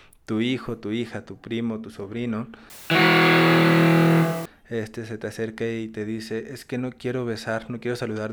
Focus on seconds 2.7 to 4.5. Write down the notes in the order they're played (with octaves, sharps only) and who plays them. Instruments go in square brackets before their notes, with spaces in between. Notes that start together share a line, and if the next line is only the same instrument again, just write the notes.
[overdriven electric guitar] E3 F#4